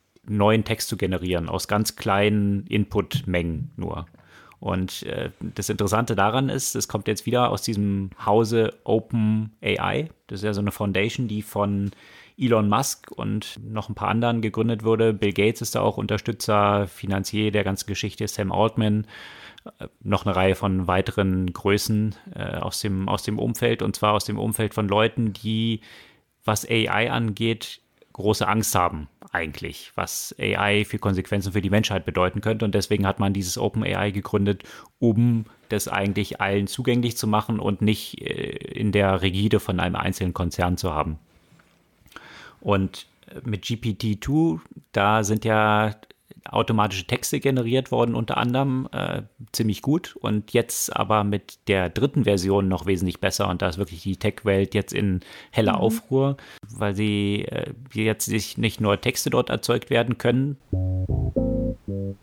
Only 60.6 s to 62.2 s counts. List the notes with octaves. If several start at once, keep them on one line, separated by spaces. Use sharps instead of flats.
F#2
A1 E2 C3
G#1 F3 A#3 C4
G2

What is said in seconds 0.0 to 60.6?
neuen Text zu generieren aus ganz kleinen Inputmengen nur. Und äh, das Interessante daran ist, es kommt jetzt wieder aus diesem Hause OpenAI. Das ist ja so eine Foundation, die von Elon Musk und noch ein paar anderen gegründet wurde. Bill Gates ist da auch Unterstützer, Finanzier der ganzen Geschichte, Sam Altman, äh, noch eine Reihe von weiteren Größen äh, aus, dem, aus dem Umfeld und zwar aus dem Umfeld von Leuten, die, was AI angeht, große Angst haben eigentlich, was AI für Konsequenzen für die Menschheit bedeuten könnte. Und deswegen hat man dieses OpenAI gegründet, um das eigentlich allen zugänglich zu machen und nicht äh, in der Rigide von einem einzelnen Konzern zu haben. Und mit GPT-2, da sind ja automatische Texte generiert worden, unter anderem äh, ziemlich gut und jetzt aber mit der dritten Version noch wesentlich besser und da ist wirklich die Tech-Welt jetzt in heller mhm. Aufruhr, weil sie äh, jetzt sich nicht nur Texte dort erzeugt werden können.